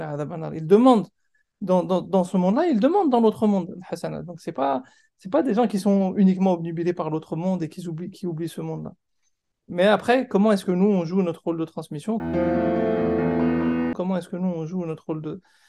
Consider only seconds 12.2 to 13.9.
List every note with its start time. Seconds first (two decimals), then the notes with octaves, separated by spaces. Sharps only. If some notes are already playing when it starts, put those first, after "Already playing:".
Already playing: E2
12.33 F3
12.54 A3
12.76 A3
12.97 E2
13.18 E2
13.39 B3
13.61 B3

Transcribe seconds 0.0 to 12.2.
Ils demandent dans, dans, dans ce monde-là, ils demandent dans l'autre monde, le hasana. Donc, c'est pas, c'est pas des gens qui sont uniquement obnubilés par l'autre monde et qui oublient, qui oublient ce monde-là. Mais après, comment est-ce que nous, on joue notre rôle de transmission?